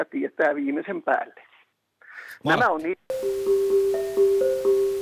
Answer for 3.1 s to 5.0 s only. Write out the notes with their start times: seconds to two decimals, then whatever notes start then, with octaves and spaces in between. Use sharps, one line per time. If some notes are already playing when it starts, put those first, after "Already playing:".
Already playing: C5
3.23 G4
3.46 G4
3.70 G4
3.94 E5
4.17 G4
4.41 C5
4.65 G4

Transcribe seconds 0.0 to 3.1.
tietää viimeisen päälle. Martti. Nämä on niitä